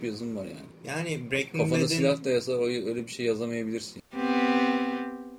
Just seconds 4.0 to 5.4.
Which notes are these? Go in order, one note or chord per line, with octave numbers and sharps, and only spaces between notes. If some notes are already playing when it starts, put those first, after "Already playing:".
B3 C4 G4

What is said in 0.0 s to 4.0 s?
bir yazım var yani. Yani Breaking Kafana Bad'in... silah da yazar öyle bir şey yazamayabilirsin